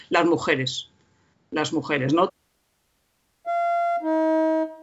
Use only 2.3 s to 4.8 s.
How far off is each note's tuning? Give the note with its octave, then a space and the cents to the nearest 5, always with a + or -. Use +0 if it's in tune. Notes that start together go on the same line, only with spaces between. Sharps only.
F5 -25
D#4 +40